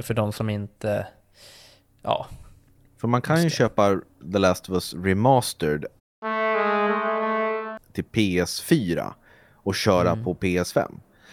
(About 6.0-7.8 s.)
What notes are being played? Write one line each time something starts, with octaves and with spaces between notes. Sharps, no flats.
A3
G#3
A3
A3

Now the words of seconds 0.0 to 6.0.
För de som inte... Ja, För man kan ju köpa The Last of Us Remastered